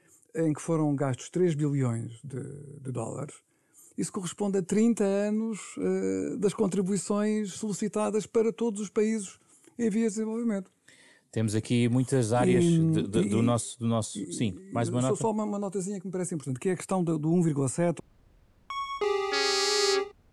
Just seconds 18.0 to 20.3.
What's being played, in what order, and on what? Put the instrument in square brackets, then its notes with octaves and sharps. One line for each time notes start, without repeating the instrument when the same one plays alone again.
[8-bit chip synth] C#6
G4 G#4
[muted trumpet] C#4